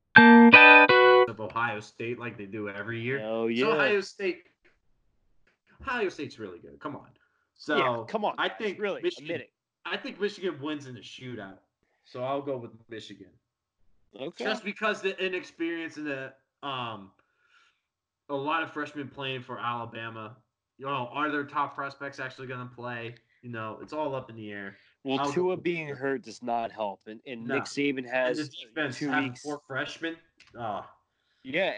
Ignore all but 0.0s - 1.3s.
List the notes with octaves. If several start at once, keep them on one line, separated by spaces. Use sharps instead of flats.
A#3 A5 G6
D4 B4 D#5 G5 A5
F#4 B4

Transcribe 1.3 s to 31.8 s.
of Ohio State like they do every year. Oh yeah, So Ohio State, Ohio State's really good. Come on. So yeah. Come on, I guys, think really Michigan- admit it. I think Michigan wins in a shootout. So I'll go with Michigan. Okay. Just because the inexperience and the um a lot of freshmen playing for Alabama. You know, are their top prospects actually going to play? You know, it's all up in the air. Well, I'll Tua go- being hurt does not help, and, and No. Nick Saban And has the defense two weeks. four freshmen. Oh, Yeah,